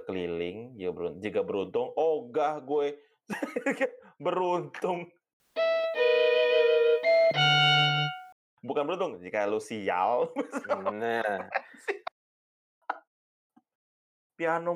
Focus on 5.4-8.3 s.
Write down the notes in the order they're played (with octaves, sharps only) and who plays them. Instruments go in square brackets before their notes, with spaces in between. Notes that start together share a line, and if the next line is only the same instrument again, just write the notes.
[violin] E5
[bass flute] A#4 [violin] B4 D#5
[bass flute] A#4
[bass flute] E5 [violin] C7
[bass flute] D3 [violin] F#5 F6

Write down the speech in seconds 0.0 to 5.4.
keliling, jika beruntung, jika beruntung, oh gah gue beruntung.